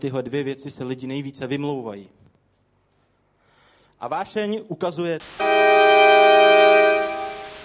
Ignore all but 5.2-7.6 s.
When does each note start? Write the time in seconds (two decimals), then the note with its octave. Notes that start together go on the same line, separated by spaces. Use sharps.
5.41 G#3 E4 G4 D#5 G5